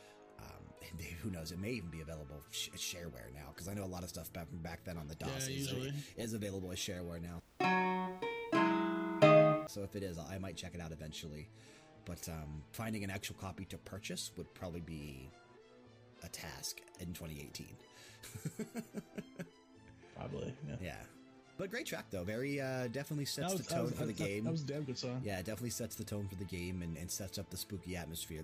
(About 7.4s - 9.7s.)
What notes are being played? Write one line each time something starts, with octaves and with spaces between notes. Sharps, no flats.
F#3 F#4
A#4
F#3 G#3 E4
D#3 A3 G#4 D#5 F5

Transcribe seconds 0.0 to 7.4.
Um, who knows? It may even be available sh shareware now because I know a lot of stuff back, back then on the DOS yeah, is, is, available as shareware now.